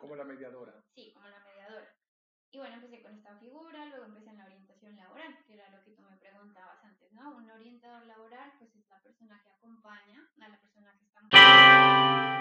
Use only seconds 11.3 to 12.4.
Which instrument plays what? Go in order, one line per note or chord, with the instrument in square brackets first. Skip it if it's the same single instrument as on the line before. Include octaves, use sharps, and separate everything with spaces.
[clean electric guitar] C#3 C4 G4 A4 G5 B5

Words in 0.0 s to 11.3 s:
Como la mediadora. Sí, como la mediadora. Y bueno, empecé con esta figura, luego empecé en la orientación laboral, que era lo que tú me preguntabas antes, ¿no? Un orientador laboral, pues es la persona que acompaña a la persona que está en